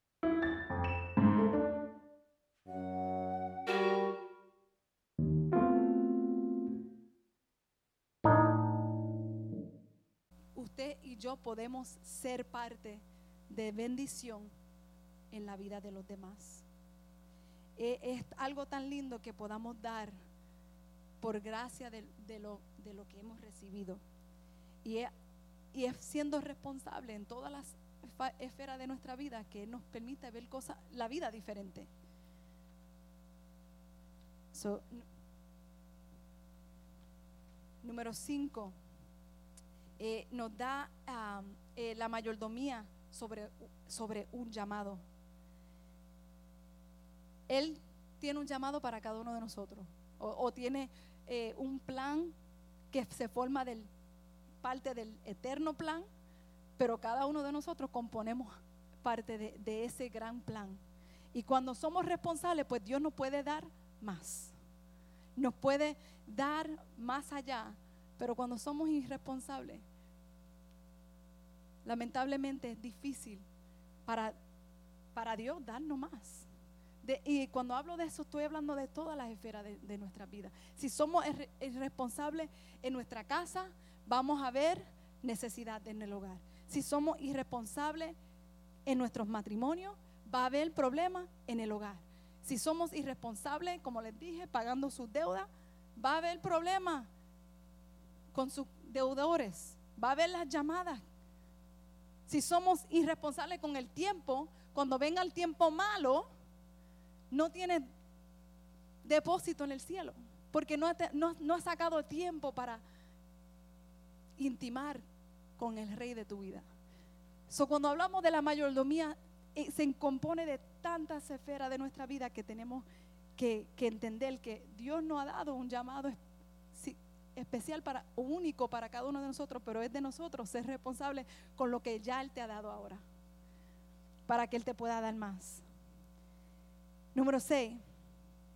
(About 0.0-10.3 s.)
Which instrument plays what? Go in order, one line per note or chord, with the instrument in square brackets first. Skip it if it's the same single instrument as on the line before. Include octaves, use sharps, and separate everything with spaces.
[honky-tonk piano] E4
A6
F2
E7
G#2
A3
D4
[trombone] F#2 [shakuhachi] F#5
[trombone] G3 [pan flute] F#4 [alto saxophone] A#4
[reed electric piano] D#2
A3 B3 C4 F4 F#4
[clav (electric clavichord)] A2 D4 D#4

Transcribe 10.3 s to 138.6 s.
usted y yo podemos ser parte de bendición en la vida de los demás. Eh, Es algo tan lindo que podamos dar por gracia de lo, de lo que hemos recibido. Y es, siendo responsable en todas las esferas de nuestra vida que nos permite ver cosas, la vida diferente. Número 5 nos da eh, la mayordomía sobre, sobre un llamado. Él tiene un llamado para cada uno de nosotros. O, o tiene eh, un plan que se forma del parte del eterno plan, pero cada uno de nosotros componemos parte de, ese gran plan. Y cuando somos responsables, pues Dios nos puede dar más. Nos puede dar más allá. Pero cuando somos irresponsables, lamentablemente es difícil para, para Dios darnos más. Y cuando hablo de eso, estoy hablando de todas las esferas de, de nuestra vida. Si somos irre- irresponsables en nuestra casa, vamos a ver necesidad en el hogar. Si somos irresponsables en nuestros matrimonios, va a haber problemas en el hogar. Si somos irresponsables, como les dije, pagando sus deudas, va a haber problemas con sus deudores. Va a haber las llamadas. Si somos irresponsables con el tiempo, cuando venga el tiempo malo, no tiene depósito en el cielo, porque no no ha sacado tiempo para intimar con el rey de tu vida. So, cuando hablamos de la mayordomía, eh, se compone de tantas esferas de nuestra vida que tenemos que, entender que Dios nos ha dado un llamado especial para único para cada uno de nosotros, pero es de nosotros ser responsable con lo que ya Él te ha dado ahora, para que Él te pueda dar más. Número 6.